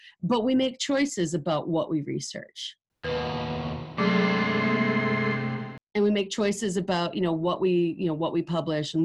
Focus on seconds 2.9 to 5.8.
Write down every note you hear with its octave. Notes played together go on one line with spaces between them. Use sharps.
D#2 B2 B4
C3 F#3 G#3 A3 C#4 D4 G#4 C6
G3 A#3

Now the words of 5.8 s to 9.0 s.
And we make choices about, you know, what we, you know, what we publish and